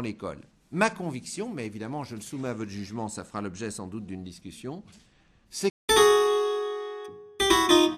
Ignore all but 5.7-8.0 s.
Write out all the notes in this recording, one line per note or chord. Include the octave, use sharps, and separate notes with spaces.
A4
F#4 G#4
G4
E4 F#4
D#4 F4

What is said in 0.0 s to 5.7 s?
l'école Ma conviction, mais évidemment je le soumets à votre jugement, ça fera l'objet sans doute d'une discussion, c'est